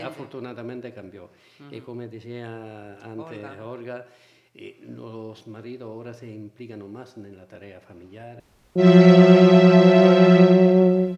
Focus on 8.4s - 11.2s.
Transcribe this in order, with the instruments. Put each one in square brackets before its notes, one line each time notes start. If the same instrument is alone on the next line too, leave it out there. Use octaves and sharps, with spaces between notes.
[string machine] F3 E5 [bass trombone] F#3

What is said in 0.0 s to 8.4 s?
afortunadamente, cambió. Y como decía antes Olga, eh, los maridos ahora se implican más en la tarea familiar,